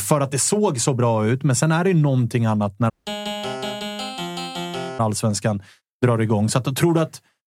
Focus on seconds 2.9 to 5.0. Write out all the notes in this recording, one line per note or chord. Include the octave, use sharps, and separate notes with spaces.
G#3
G#3
C3
G#3
G#3
C4
F3
C4
F3
C3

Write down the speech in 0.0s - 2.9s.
För att det såg så bra ut, men sen är det ju någonting annat när